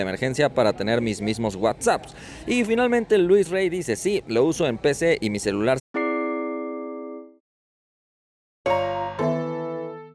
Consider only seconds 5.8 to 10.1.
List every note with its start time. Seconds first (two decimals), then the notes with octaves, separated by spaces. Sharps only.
5.94 C4 E4 G#4 D5 D6 C7
8.66 G1 F4 C#5 A#5
9.19 D#3 E3 B3 A4 E5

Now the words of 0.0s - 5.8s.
emergencia para tener mis mismos WhatsApps. Y finalmente Luis Rey dice sí, lo uso en PC y mi celular